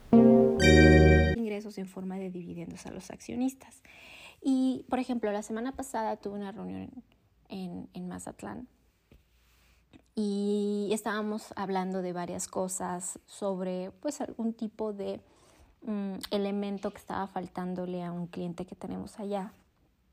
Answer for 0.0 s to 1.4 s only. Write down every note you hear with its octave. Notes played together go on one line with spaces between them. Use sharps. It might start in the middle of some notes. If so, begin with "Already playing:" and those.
C3 A#3
D#2 F#3 G6 A#6 D7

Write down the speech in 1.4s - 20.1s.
ingresos en forma de dividendos a los accionistas. Y, por ejemplo, la semana pasada tuve una reunión en, en Mazatlán y estábamos hablando de varias cosas sobre pues algún tipo de mm, elemento que estaba faltándole a un cliente que tenemos allá.